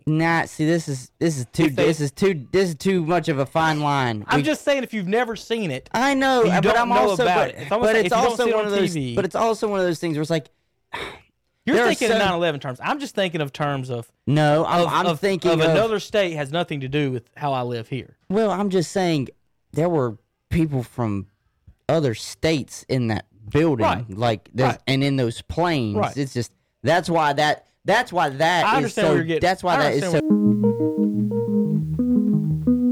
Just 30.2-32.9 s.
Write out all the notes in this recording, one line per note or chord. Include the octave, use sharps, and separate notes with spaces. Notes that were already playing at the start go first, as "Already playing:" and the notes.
Already playing: D#4
G#3
A#2
A#4
D#4
G#3
A#2
A#4
G#3
D#3
D#2
B3
G#3
D#3
D#2
B3